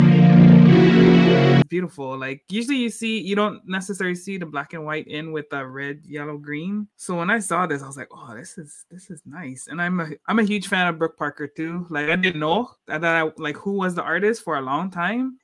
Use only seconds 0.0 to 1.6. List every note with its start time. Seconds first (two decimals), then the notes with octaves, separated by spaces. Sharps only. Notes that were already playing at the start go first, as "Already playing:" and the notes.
Already playing: D3 F3 A#3
0.64 C#3 F3 A#3 E4 F#4